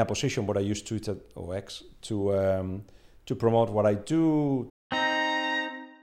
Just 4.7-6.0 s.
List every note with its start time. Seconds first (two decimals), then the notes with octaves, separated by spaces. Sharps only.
4.92 C4 D#4 A#5